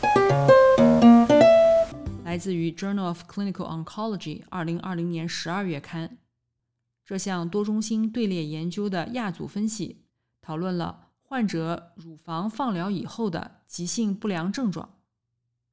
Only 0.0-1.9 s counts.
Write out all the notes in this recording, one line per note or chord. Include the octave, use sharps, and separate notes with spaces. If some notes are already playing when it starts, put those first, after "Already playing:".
G#5
G4
C#3
C5
D#2
A#3
D4
E5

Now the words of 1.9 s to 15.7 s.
来自于《Journal of Clinical Oncology》二零二零年十二月刊。这项多中心队列研究的亚组分析讨论了患者乳房放疗以后的急性不良症状。